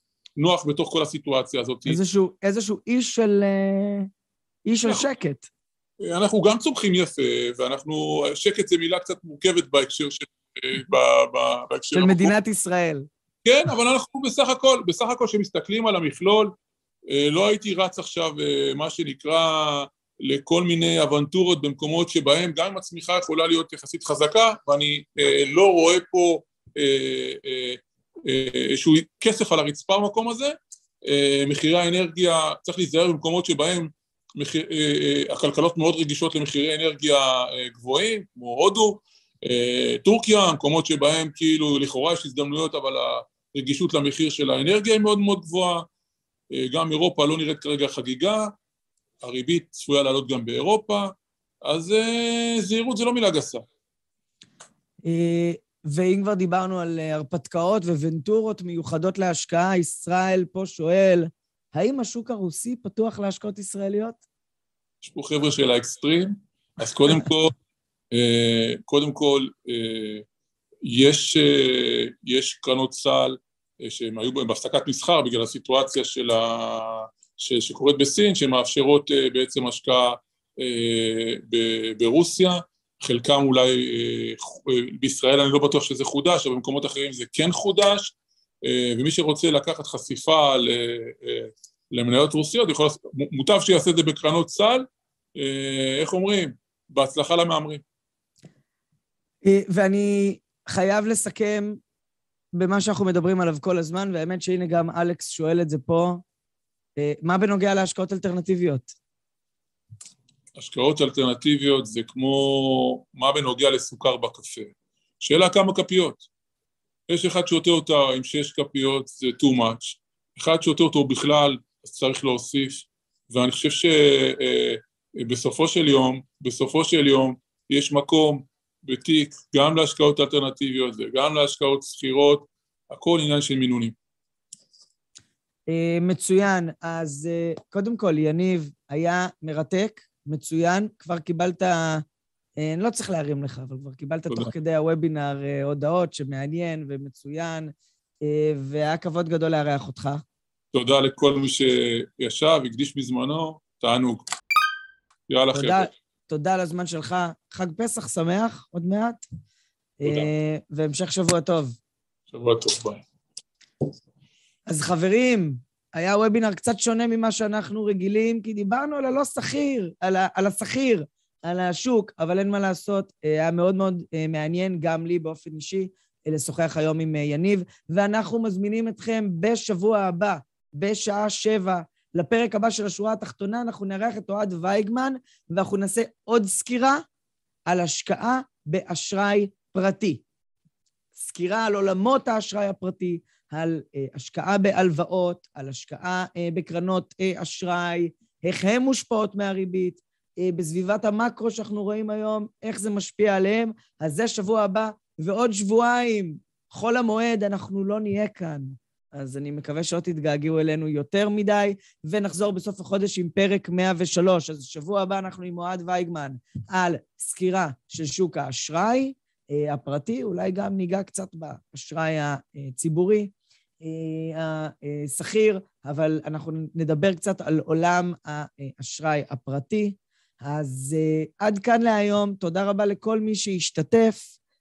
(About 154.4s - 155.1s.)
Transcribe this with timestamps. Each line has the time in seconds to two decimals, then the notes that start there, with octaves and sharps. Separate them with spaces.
154.50 D7
154.56 D#6
154.62 G6